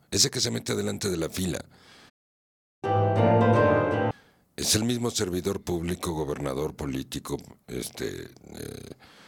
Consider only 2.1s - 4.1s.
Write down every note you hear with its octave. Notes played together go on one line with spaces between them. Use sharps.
G#2 E3 G4
A2 F3 A#3 D4
F4 B4 C5
F#2 D3 D#3 G3 C5 D#5
A2 G4 B4